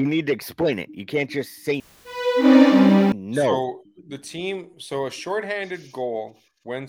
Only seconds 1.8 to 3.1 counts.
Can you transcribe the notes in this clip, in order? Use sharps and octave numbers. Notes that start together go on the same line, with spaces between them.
B4
C4 C#4 D#4 D5
G3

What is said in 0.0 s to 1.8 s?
need to explain it. You can't just say